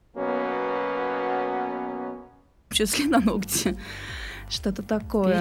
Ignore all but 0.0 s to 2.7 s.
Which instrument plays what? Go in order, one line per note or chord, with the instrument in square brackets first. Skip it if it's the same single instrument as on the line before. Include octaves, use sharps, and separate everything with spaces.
[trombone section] B2 F#3 A#3 B3 C#4